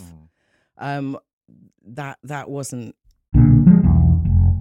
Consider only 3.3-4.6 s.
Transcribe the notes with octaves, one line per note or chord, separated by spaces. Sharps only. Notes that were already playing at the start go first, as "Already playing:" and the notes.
B1 A#2 D3
F3 F#3 G#3
B1 E2
F1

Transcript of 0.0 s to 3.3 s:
Mm. Um, that that wasn't